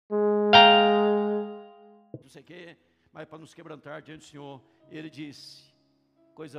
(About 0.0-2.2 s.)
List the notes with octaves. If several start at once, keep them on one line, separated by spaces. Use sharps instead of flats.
G#3
F5 G5 A#5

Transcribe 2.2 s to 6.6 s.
não sei o quê. Mas para nos quebrantar diante do Senhor. Ele disse, coisa